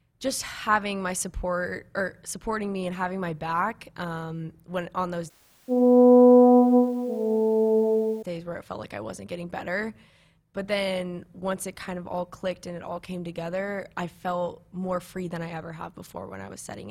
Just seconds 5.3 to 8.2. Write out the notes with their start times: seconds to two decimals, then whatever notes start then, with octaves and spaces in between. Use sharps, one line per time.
5.70 B3
7.09 A3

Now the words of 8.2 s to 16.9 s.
days where it felt like I wasn't getting better. But then once it kind of all clicked and it all came together, I felt more free than I ever have before when I was setting.